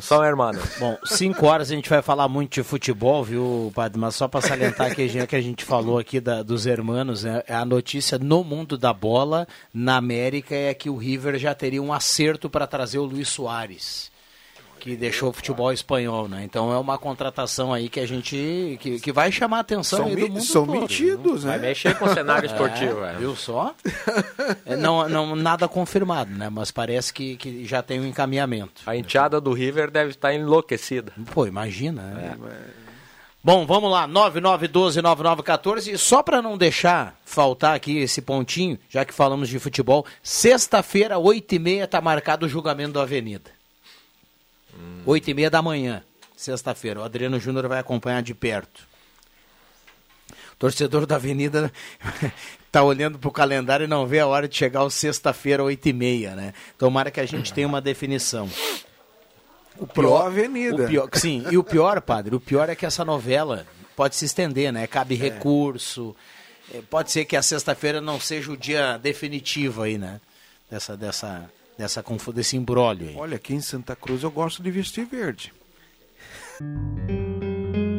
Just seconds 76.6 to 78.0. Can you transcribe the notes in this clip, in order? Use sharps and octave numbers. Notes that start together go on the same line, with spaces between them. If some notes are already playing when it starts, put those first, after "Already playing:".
Already playing: D3
G#1
F#2
G3
F#2
F#2 G3
F#2
G#3